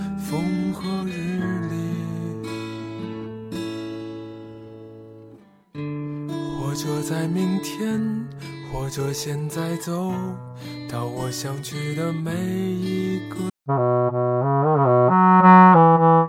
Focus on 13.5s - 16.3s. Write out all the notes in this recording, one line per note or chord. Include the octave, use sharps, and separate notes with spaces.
C#3
B2
B2
C#3
D#3
C#3
B2
F#3
F#3
E3
E3